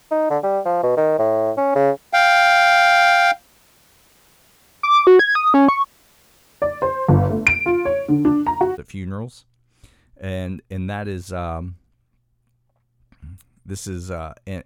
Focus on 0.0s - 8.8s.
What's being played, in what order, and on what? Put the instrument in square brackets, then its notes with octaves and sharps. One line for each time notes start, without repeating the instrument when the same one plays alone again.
[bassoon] D#4
D3
G3
F3
B2
D#3
A2
C#4
C#3
[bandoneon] F5 G5
[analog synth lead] D6
F#4
G#6
D#6
C#4
C#6
[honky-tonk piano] D5
C5
G1
A3
D7
F4
C#5
D3
D4
A#5
F#4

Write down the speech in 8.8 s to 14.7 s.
at funerals, and and that is um, this is uh, and,